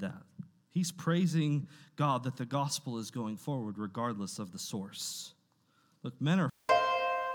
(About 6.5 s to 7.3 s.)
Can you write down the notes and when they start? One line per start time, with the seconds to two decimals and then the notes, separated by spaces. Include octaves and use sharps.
6.69 C5 D#5 F5